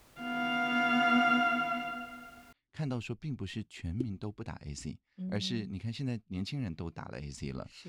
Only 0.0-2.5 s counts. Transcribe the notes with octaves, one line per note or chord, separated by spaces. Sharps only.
B3 F5